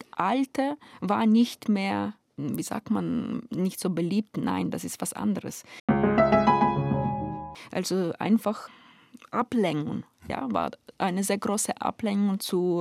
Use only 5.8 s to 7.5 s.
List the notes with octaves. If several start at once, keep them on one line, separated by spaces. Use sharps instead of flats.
C#2
G#3
C#2 E5
G#3 E5 G#5
C#2 G#5 B5
C#2 G#5 B5
C#3
E1
E1
D#2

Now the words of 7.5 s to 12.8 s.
Also einfach Ablenkung. Ja, war eine sehr große Ablenkung zu